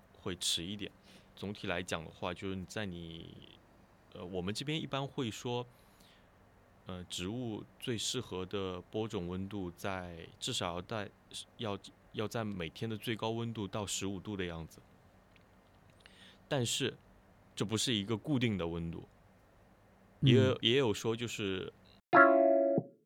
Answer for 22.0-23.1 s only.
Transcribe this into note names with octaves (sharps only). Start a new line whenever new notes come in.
C#4 E4 F4